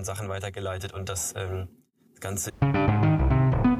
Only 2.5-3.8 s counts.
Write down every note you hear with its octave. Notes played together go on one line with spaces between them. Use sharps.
C#3
G2
G#2
D#3
C2
C3
D1
B3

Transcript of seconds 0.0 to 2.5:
und Sachen weitergeleitet und das ähm, Ganze